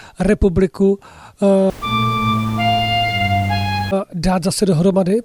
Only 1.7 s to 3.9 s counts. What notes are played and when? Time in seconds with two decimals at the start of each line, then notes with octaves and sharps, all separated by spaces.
1.82 A#2 A3 D6
2.21 A2
2.57 F5
3.08 G2
3.49 G#5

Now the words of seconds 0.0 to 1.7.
republiku uh,